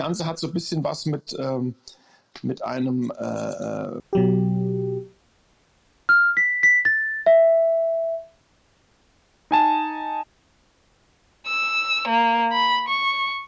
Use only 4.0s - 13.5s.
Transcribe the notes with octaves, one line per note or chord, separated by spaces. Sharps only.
B2 F#3 G4
F6
B6
B6
A6
E5
D#4 G#5 A5
E6
A#3
B5
C#6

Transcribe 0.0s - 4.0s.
Ganze hat so ein bisschen was mit, ähm, mit einem äh,